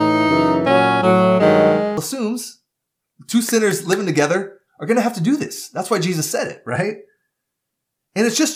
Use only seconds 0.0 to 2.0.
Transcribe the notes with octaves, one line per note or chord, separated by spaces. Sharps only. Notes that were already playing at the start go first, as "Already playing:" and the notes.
Already playing: A2 E3 D#4
F#2 C#3 E3
A#2 F#3 C#4
A2 F#3
G2 D#3 F#3 G#3